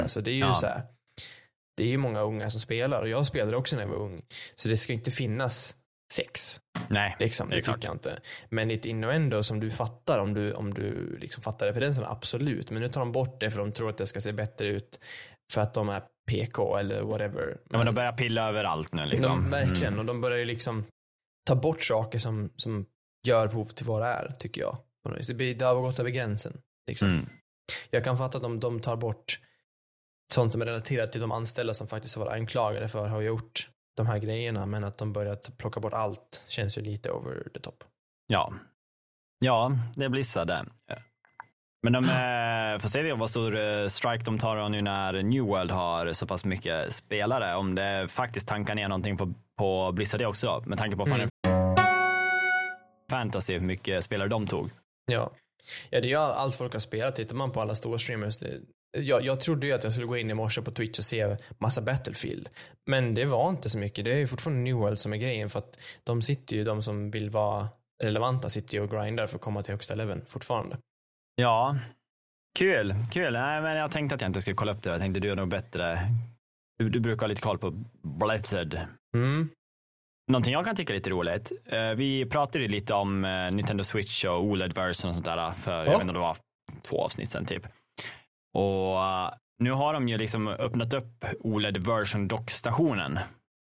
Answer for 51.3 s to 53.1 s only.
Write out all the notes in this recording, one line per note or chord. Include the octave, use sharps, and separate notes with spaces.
F#2
F#4 F#5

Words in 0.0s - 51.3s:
jag. Så det är ju ja. så här, det är ju många unga som spelar och jag spelade också när jag var ung. Så det ska inte finnas sex. Nej, liksom, det, det tycker jag inte. Men ett innuendo som du fattar, om du, om du liksom fattar referenserna, absolut. Men nu tar de bort det för de tror att det ska se bättre ut för att de är PK eller whatever. Men, ja, men de börjar pilla överallt nu liksom. De, verkligen, mm. och de börjar ju liksom ta bort saker som, som gör behov till vad det är, tycker jag. Det, blir, det har gått över gränsen. Liksom. Mm. Jag kan fatta att de, de tar bort sånt som är relaterat till de anställda som faktiskt har varit anklagade för att ha gjort de här grejerna, men att de börjat plocka bort allt känns ju lite over the top. Ja, ja det blir det. Men de eh, får se vad stor eh, strike de tar nu när New World har så pass mycket spelare. Om det faktiskt tankar ner någonting på, på Blizzard också, med tanke på Final mm.